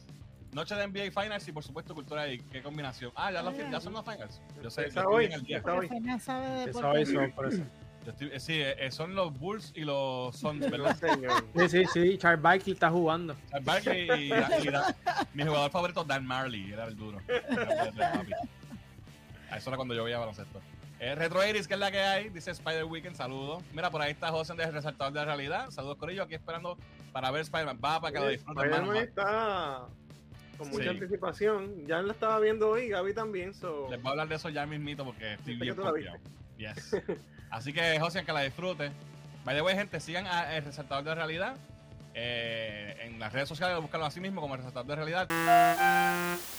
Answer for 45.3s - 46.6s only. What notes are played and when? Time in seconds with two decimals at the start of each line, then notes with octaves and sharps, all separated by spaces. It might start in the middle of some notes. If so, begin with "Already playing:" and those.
Already playing: E3
45.47 F5
45.78 F3 G5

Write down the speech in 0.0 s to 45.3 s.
Noche de NBA Finals y por supuesto Cultura y qué combinación. Ah, ya, los- ya son los Finals. Yo sé, estoy hoy, empieza hoy. Sabe de Eso deporte. es sorpresa. Yo estoy- eh, sí, eh, son los Bulls y los Suns, ¿verdad? Sí, sí, sí. Charles Barkley está jugando. Charles Barkley y, y Da- mi jugador favorito, Dan Marley, era el duro. Era el de papi. Eso era cuando yo veía baloncesto. Eh, Retro Iris, que es la que hay, dice Spider Weekend, saludos. Mira, por ahí está José de Resaltador de la Realidad. Saludos, Corillo, aquí esperando para ver Spider-Man. Va para que lo disfruten, Spider-Man está con mucha Sí. anticipación. Ya la estaba viendo hoy, Gaby también. So... Les voy a hablar de eso ya mismito porque estoy bien Yes. Así que, José, que la disfrute. By the way, gente, sigan a El Resaltador de Realidad. Eh, en las redes sociales, búscalo así mismo como El Resaltador de Realidad.